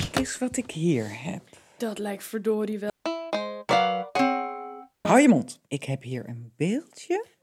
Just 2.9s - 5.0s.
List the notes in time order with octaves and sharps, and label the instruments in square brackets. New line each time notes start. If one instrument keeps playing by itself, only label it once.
[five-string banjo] E4
G#3 C5
[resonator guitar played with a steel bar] F#3 B4 F5 [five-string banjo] A#4 D5 F#5
[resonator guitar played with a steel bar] C4 F#5 [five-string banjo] G#4 C#5